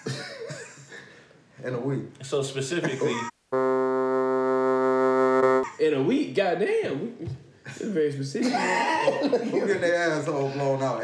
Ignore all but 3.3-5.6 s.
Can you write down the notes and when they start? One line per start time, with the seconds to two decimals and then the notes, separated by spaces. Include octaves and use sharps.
3.53 C3
5.42 C3